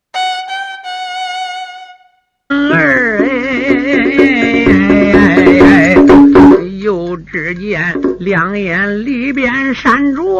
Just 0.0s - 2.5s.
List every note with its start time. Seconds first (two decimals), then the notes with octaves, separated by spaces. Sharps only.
0.14 F#5
0.49 G5
0.85 F#5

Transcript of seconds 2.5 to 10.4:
儿，见两眼里边闪着